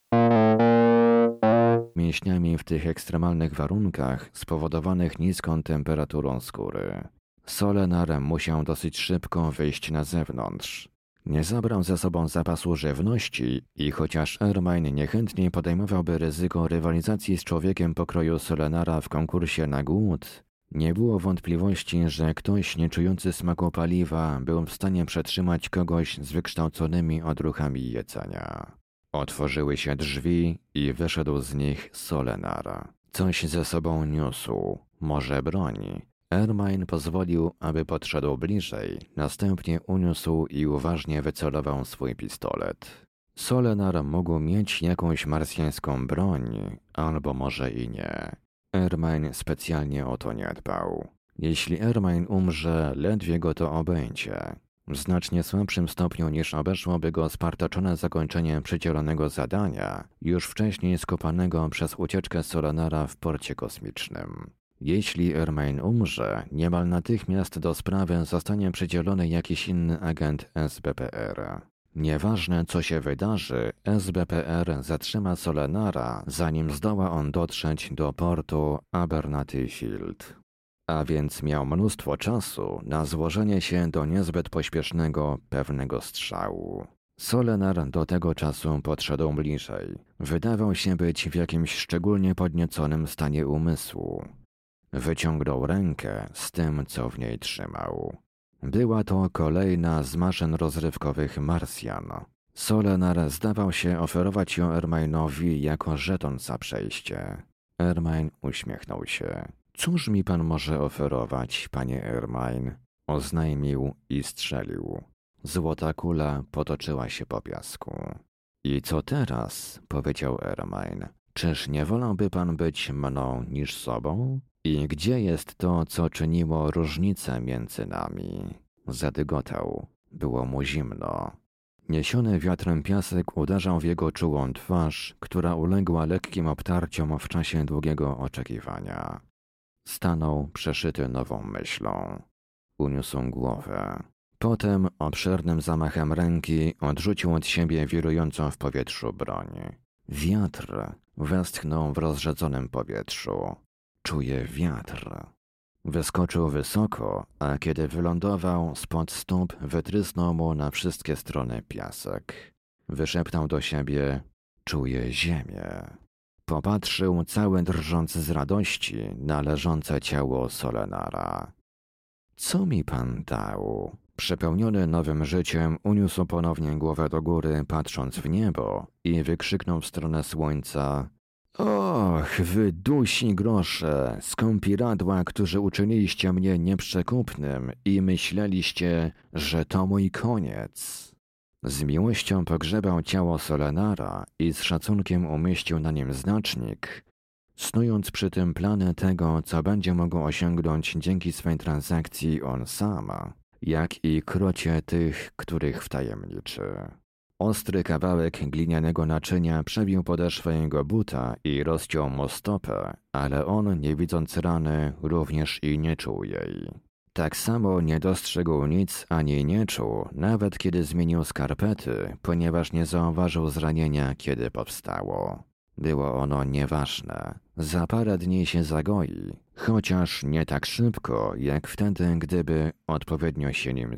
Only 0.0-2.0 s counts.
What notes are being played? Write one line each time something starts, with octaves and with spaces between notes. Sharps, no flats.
A#2
A#2
A2
A#2
A2
A#2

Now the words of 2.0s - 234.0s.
mięśniami w tych ekstremalnych warunkach spowodowanych niską temperaturą skóry. Solenar musiał dosyć szybko wyjść na zewnątrz. Nie zabrał ze sobą zapasu żywności i chociaż Ermine niechętnie podejmowałby ryzyko rywalizacji z człowiekiem pokroju Solenara w konkursie na głód, nie było wątpliwości, że ktoś nieczujący smaku paliwa był w stanie przetrzymać kogoś z wykształconymi odruchami jedzenia. Otworzyły się drzwi i wyszedł z nich Solenar. Coś ze sobą niósł, może broń, Ermine pozwolił, aby podszedł bliżej, następnie uniósł i uważnie wycelował swój pistolet. Solenar mógł mieć jakąś marsjańską broń, albo może i nie. Ermine specjalnie o to nie dbał. Jeśli Ermine umrze, ledwie go to obędzie. W znacznie słabszym stopniu niż obeszłoby go spartaczone zakończenie przydzielonego zadania, już wcześniej skopanego przez ucieczkę Solenara w porcie kosmicznym. Jeśli Ermain umrze, niemal natychmiast do sprawy zostanie przydzielony jakiś inny agent SBPR. Nieważne co się wydarzy, SBPR zatrzyma Solenara, zanim zdoła on dotrzeć do portu Abernathy Field. A więc miał mnóstwo czasu na złożenie się do niezbyt pośpiesznego pewnego strzału. Solenar do tego czasu podszedł bliżej. Wydawał się być w jakimś szczególnie podnieconym stanie umysłu. Wyciągnął rękę z tym, co w niej trzymał. Była to kolejna z maszyn rozrywkowych Marsjan. Solenar zdawał się oferować ją Ermainowi jako żeton za przejście. Ermain uśmiechnął się. Cóż mi pan może oferować, panie Ermain? Oznajmił i strzelił. Złota kula potoczyła się po piasku. I co teraz? powiedział Ermain. Czyż nie wolałby pan być mną niż sobą? I gdzie jest to, co czyniło różnicę między nami? Zadygotał. Było mu zimno. Niesiony wiatrem piasek uderzał w jego czułą twarz, która uległa lekkim obtarciom w czasie długiego oczekiwania. Stanął przeszyty nową myślą. Uniósł głowę. Potem obszernym zamachem ręki odrzucił od siebie wirującą w powietrzu broń. Wiatr westchnął w rozrzedzonym powietrzu. Czuje wiatr. Wyskoczył wysoko, a kiedy wylądował, spod stóp wytrysnął mu na wszystkie strony piasek. Wyszeptał do siebie: Czuję ziemię. Popatrzył cały drżąc z radości na leżące ciało Solenara. Co mi pan dał? Przepełniony nowym życiem, uniósł ponownie głowę do góry, patrząc w niebo i wykrzyknął w stronę słońca: Och, wy dusi grosze, skąpiradła, którzy uczyniliście mnie nieprzekupnym i myśleliście, że to mój koniec. Z miłością pogrzebał ciało Solenara i z szacunkiem umieścił na nim znacznik, snując przy tym plany tego, co będzie mógł osiągnąć dzięki swej transakcji on sama, jak i krocie tych, których wtajemniczy. Ostry kawałek glinianego naczynia przebił podeszwę jego buta i rozciął mu stopę, ale on, nie widząc rany, również i nie czuł jej. Tak samo nie dostrzegł nic ani nie czuł, nawet kiedy zmienił skarpety, ponieważ nie zauważył zranienia, kiedy powstało. Było ono nieważne. Za parę dni się zagoi, chociaż nie tak szybko, jak wtedy, gdyby odpowiednio się nim